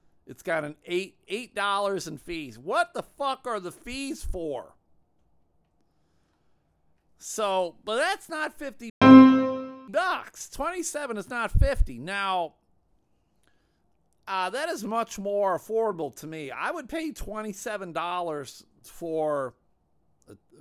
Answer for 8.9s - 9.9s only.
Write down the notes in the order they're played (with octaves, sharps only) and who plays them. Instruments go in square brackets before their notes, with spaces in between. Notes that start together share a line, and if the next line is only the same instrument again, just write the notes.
[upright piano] C4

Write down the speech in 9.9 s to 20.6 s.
bucks. 27 is not 50. Now, uh, that is much more affordable to me. I would pay $27 for a,